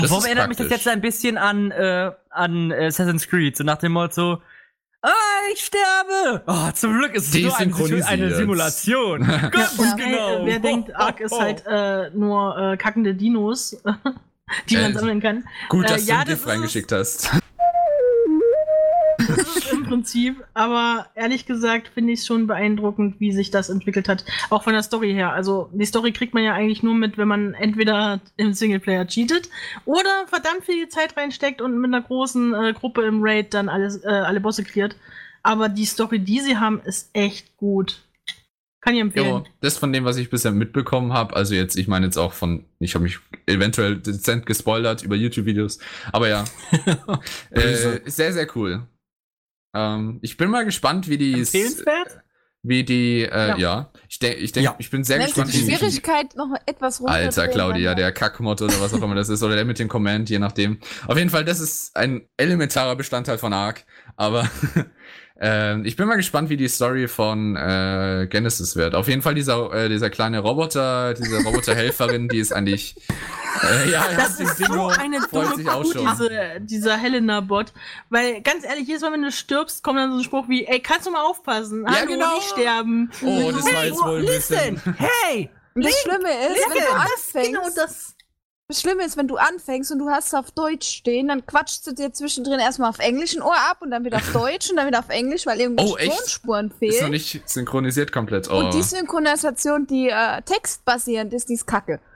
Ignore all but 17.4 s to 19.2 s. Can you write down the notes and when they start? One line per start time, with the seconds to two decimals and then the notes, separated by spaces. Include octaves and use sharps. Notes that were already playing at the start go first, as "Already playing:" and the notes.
17.60 F5
17.73 F5
17.87 D5
18.00 B4
18.13 A#4
18.26 D#4
18.41 A#4
18.53 D#5
18.66 D#5
18.93 F5
19.01 D#5